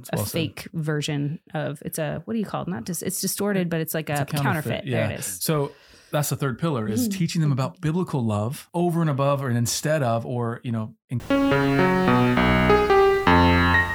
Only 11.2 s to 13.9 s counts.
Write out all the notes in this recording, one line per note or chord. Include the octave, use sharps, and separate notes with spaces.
C#4
C#3
F#3
B2
B1
G#4
G4
F2
A#6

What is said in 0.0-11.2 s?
A well said. fake version of. It's a what do you call it? Not just it's distorted, but it's like a, It's a counterfeit. Yeah. There it is. So that's the third pillar is Mm. teaching them about biblical love over and above or instead of or you know in